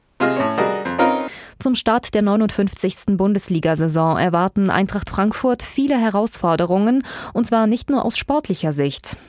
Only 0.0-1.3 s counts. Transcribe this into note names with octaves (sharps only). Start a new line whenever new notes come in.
C3 F4 G#4 D#5 C6 F6
A2 C#4 C#5
G3 D4 F#4 G#4 A#4 D#5
F2
C4 C#4 D#4 F4 A#4 B4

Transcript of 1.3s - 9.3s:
Zum Start der 59. Bundesliga-Saison erwarten Eintracht Frankfurt viele Herausforderungen, und zwar nicht nur aus sportlicher Sicht.